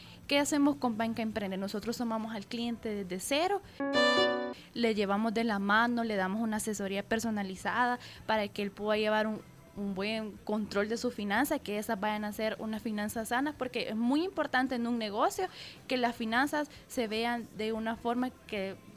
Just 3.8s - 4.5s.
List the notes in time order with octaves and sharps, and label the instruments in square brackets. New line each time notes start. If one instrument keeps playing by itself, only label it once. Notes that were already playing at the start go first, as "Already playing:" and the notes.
Already playing: [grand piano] C#4
[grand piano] B3 [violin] D5
[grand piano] F#4